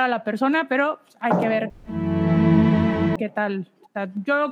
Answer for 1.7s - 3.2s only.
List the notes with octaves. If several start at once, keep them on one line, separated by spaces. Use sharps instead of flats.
F#2 E3 A3 E4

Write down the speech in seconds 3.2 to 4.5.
qué tal. O sea, yo